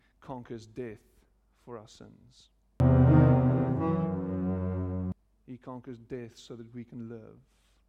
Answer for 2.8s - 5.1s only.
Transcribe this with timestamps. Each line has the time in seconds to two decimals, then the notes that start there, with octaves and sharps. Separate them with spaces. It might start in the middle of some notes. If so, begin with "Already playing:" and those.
Already playing: E2 C3
3.07 D#3
3.78 F#2 E3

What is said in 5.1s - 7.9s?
He conquers death so that we can live.